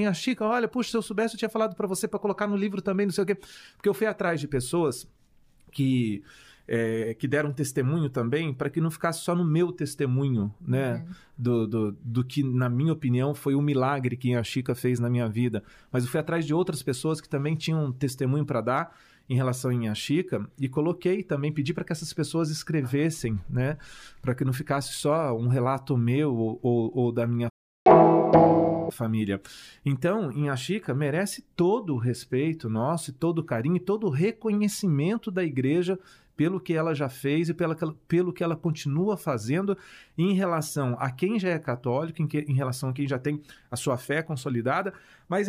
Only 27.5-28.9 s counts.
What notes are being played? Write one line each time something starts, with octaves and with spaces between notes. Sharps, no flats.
E3 G#3 A3 F#4
D#2 G#2 E3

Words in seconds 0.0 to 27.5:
a Chica, olha, puxa, se eu soubesse eu tinha falado para você para colocar no livro também, não sei o quê. Porque eu fui atrás de pessoas que é, que deram testemunho também, para que não ficasse só no meu testemunho, né? Uhum. Do, do, do, que, na minha opinião, foi o um milagre que a Chica fez na minha vida. Mas eu fui atrás de outras pessoas que também tinham testemunho para dar em relação a Chica e coloquei também, pedi para que essas pessoas escrevessem, né? Para que não ficasse só um relato meu ou, ou, ou da minha